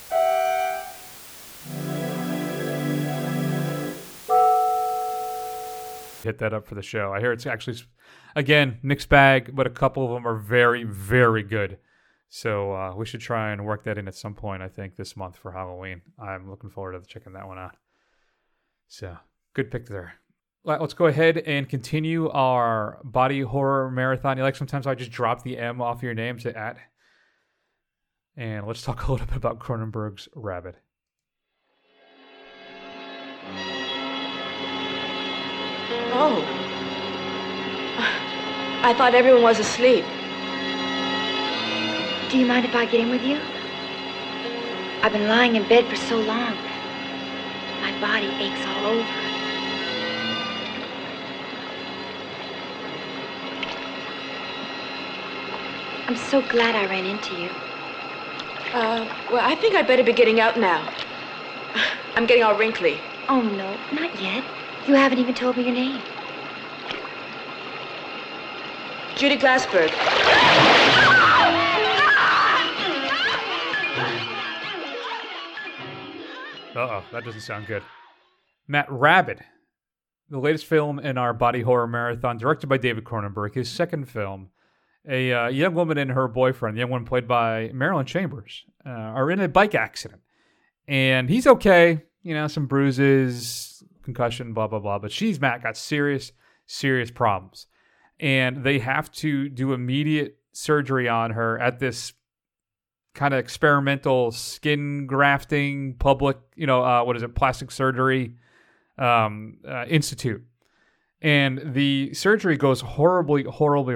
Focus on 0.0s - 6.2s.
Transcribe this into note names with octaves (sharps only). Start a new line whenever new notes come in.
G4 E5 F#5 G5
D3 F3 B3 G4 E5 G#6
A4 B4 F#5 D6 E6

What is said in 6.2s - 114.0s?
hit that up for the show. I hear it's actually, again, mixed bag, but a couple of them are very, very good. So uh, we should try and work that in at some point. I think this month for Halloween. I'm looking forward to checking that one out. So good pick there. Let- Let's go ahead and continue our body horror marathon. You like sometimes I just drop the M off your name to at. And let's talk a little bit about Cronenberg's Rabid. Oh. I thought everyone was asleep. Do you mind if I get in with you? I've been lying in bed for so long. My body aches all over. I'm so glad I ran into you. Uh, well, I think I'd better be getting out now. I'm getting all wrinkly. Oh, no, not yet. You haven't even told me your name. Judy Glassberg. Uh oh, that doesn't sound good. Matt Rabid, the latest film in our body horror marathon, directed by David Cronenberg, his second film. A uh, young woman and her boyfriend, the young one played by Marilyn Chambers, uh, are in a bike accident. And he's okay, you know, some bruises, concussion, blah, blah, blah. But she's, Matt, got serious, serious problems. And they have to do immediate surgery on her at this kind of experimental skin grafting public, you know, uh, what is it, plastic surgery um, uh, institute. And the surgery goes horribly, horribly